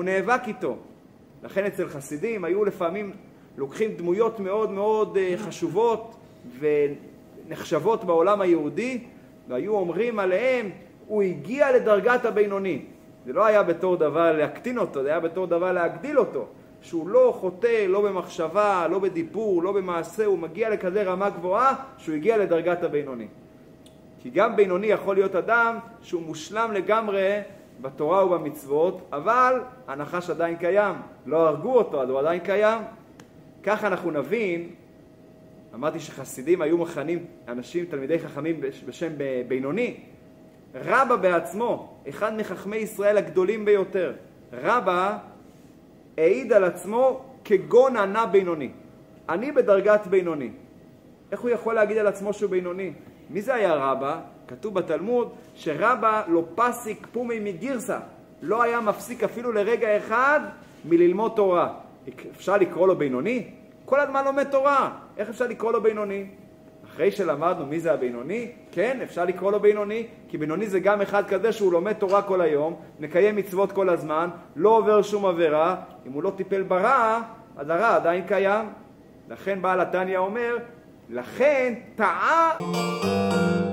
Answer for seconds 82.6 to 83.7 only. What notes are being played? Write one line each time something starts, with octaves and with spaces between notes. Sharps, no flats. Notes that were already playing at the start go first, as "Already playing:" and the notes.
Already playing: D3 F3
A#3 D5
G2 D#5
F2 A#4